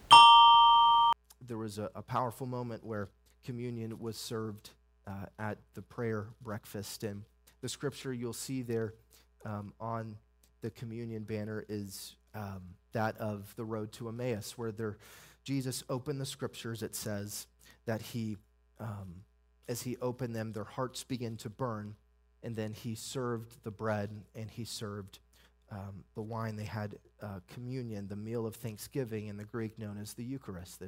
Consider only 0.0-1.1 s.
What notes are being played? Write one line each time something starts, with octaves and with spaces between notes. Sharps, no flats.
A#5 D6 G7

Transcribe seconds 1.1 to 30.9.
there was a, a, powerful moment where communion was served uh, at the prayer breakfast, and the scripture you'll see there um, on the communion banner is um, that of the road to Emmaus, where there Jesus opened the scriptures, it says that he, um, as he opened them, their hearts began to burn. And then he served the bread and he served um, the wine. They had uh, communion, the meal of thanksgiving in the Greek known as the Eucharist.